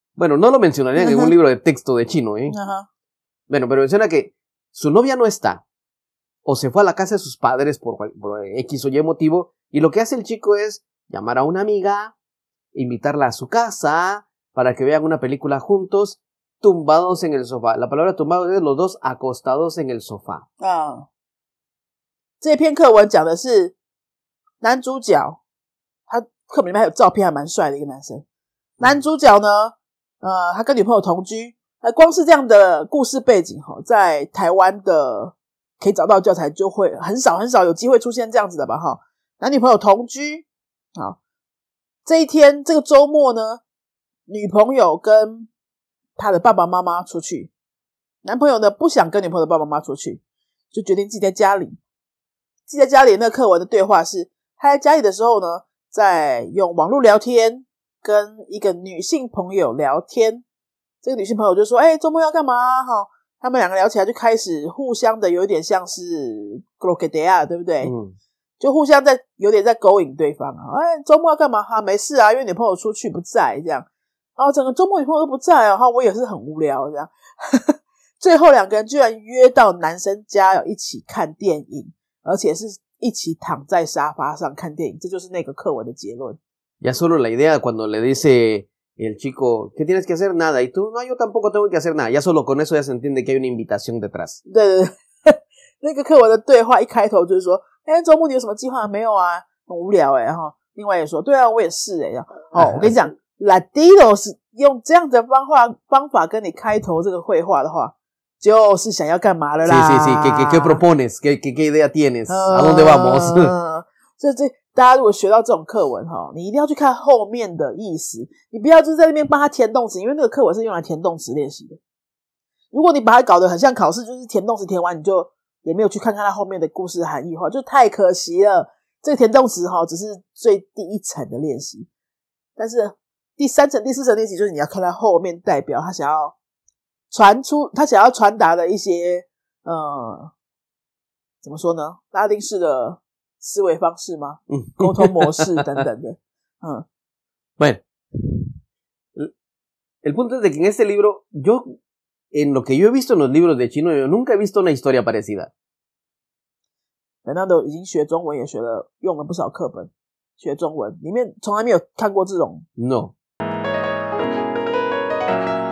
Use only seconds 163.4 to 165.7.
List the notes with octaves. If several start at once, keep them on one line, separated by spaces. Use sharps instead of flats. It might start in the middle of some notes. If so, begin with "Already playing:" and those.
Already playing: G#2 E3 A#3 E4
C#5
D#5
C#5
G#4
B2 G#3 C#4 E4 A#4
G#4
A#4
A#4
B4
C#5
D#5
F#5
A#2 F#3 A#3 C#4 E5
E5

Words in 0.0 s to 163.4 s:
Bueno, no lo mencionaría en ningún libro de texto de chino, ¿eh? Ajá. Bueno, pero menciona que su novia no está, o se fue a la casa de sus padres por, X o Y motivo, y lo que hace el chico es llamar a una amiga, invitarla a su casa, para que vean una película juntos, tumbados en el sofá. La palabra tumbados es los dos acostados en el sofá. Ah. 可以找到教材，就会很少很少有机会出现这样子的吧？哈，男女朋友同居，好，这一天这个周末呢，女朋友跟她的爸爸妈妈出去，男朋友呢不想跟女朋友的爸爸妈妈出去，就决定自己在家里。记在家里那课文的对话是，他在家里的时候呢，在用网络聊天跟一个女性朋友聊天，这个女性朋友就说：“哎，周末要干嘛？”哈。他们两个聊起来就开始互相的有点像是 g r o k a d e a 对不对？嗯，就互相在有点在勾引对方啊。哎，周末要干嘛哈？没事啊，因为女朋友出去不在这样。然后整个周末女朋友都不在啊，我也是很无聊这样。最后两个人居然约到男生家要一起看电影，而且是一起躺在沙发上看电影。这就是那个课文的结论。el chico, ¿qué tienes que hacer? Nada. Y tú, no, yo tampoco tengo que hacer nada. Ya solo con eso ya se entiende que hay una invitación detrás. sí, ¿Qué, propones? ¿Qué, idea tienes? ¿A dónde vamos? 大家如果学到这种课文哈，你一定要去看后面的意思，你不要就是在那边帮他填动词，因为那个课文是用来填动词练习的。如果你把它搞得很像考试，就是填动词填完你就也没有去看看它后面的故事含义，话就太可惜了。这填动词哈，只是最第一层的练习，但是第三层、第四层练习就是你要看他后面代表他想要传出他想要传达的一些，呃，怎么说呢？拉丁式的。思维方式吗？嗯，沟通模式等等的，嗯。Buen, el punto es de que en este libro, yo en lo que yo he visto en los libros de chino, yo nunca he visto una historia parecida。难道都已经学中文也学了，用了不少课本 学中文，里面从来没有看过这种 no